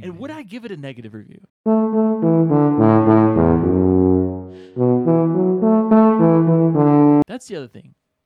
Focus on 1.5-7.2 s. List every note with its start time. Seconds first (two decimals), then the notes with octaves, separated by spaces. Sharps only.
1.66 A3
1.93 A3
2.22 E3
2.50 D3
2.78 A2
3.06 A2
3.35 E2
3.63 F#2
4.77 B2
5.05 E3
5.34 F#3
5.62 A3
5.91 A3
6.19 E3
6.47 E3
6.75 D3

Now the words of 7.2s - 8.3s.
That's the other thing.